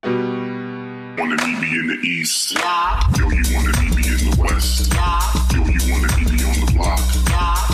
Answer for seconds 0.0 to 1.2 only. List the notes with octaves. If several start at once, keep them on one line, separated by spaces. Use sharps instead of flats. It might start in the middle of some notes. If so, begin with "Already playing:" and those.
B2 G3 B3 F#4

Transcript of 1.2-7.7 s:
wanna meet me in the east? Yeah. Yo, you wanna meet me in the west? Yeah. Yo, you wanna meet me on the block? Yeah.